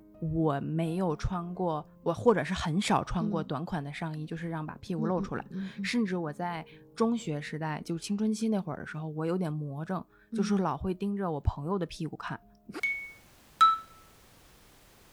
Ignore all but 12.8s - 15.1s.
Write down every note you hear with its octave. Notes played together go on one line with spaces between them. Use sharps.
C#7
E6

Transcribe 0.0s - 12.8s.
我没有穿过，我或者是很少穿过嗯短款的上衣，就是让把屁股露出来。嗯嗯甚至我在中学时代，就青春期那会儿的时候，我有点魔怔，嗯就是老会盯着我朋友的屁股看，